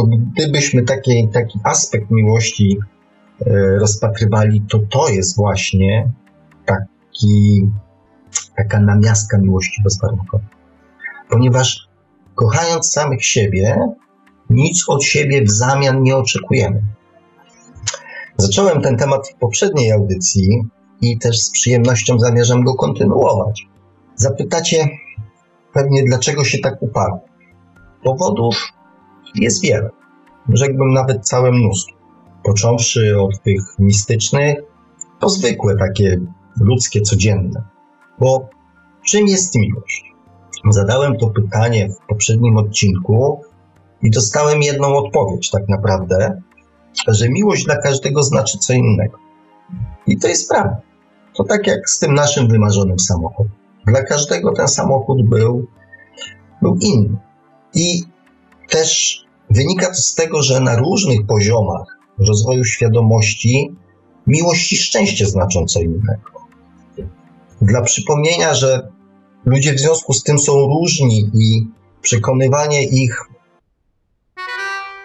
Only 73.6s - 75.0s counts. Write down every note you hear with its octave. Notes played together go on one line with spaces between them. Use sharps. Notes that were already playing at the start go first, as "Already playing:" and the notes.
F#4
B4
G4